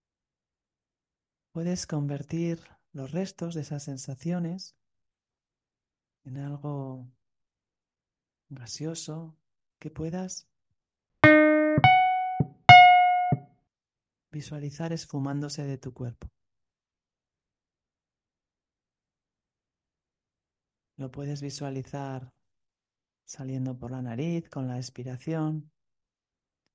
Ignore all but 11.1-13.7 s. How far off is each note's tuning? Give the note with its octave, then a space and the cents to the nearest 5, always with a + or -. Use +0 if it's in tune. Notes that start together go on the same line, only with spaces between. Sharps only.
D#4 -30
F#5 +5
F#5 -45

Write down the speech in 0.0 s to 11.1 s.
Puedes convertir los restos de esas sensaciones en algo gaseoso que puedas